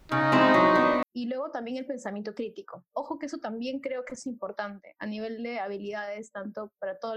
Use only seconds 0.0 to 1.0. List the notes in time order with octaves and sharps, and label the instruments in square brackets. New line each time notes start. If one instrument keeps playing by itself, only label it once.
[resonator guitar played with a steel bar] C#3 [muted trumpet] D#4
[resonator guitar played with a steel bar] F3 G#3 C4 E4
F#3
B3 D4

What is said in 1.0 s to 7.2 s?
Y luego también el pensamiento crítico. Ojo que eso también creo que es importante a nivel de habilidades, tanto para todas